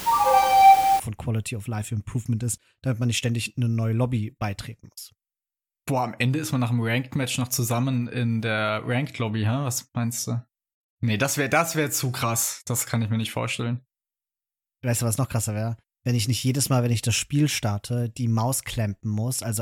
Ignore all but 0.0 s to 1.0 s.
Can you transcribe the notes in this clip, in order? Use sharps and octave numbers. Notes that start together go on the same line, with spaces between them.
A#5
D6
G#5
C5
G5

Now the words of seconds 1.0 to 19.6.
von Quality of Life Improvement ist, damit man nicht ständig in eine neue Lobby beitreten muss. Boah, am Ende ist man nach dem Ranked-Match noch zusammen in der Ranked-Lobby, hä? Was meinst du? Nee, das wäre das wär zu krass. Das kann ich mir nicht vorstellen. Weißt du, was noch krasser wäre? Wenn ich nicht jedes Mal, wenn ich das Spiel starte, die Maus klempen muss, also